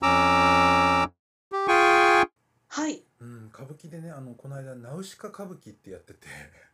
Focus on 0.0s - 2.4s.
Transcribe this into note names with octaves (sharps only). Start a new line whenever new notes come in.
F2 C#4 A#5 D6 E6
G4
F4 G#4 G5 G#5 C#6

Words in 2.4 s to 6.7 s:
はい、うん、歌舞伎でねあのこの間「ナウシカ歌舞伎」ってやってて。